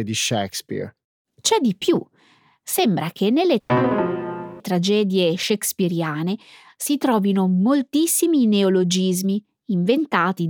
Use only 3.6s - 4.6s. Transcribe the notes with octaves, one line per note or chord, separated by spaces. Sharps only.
B2
C4
B3
G#3
F3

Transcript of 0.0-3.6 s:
di Shakespeare. C'è di più. Sembra che nelle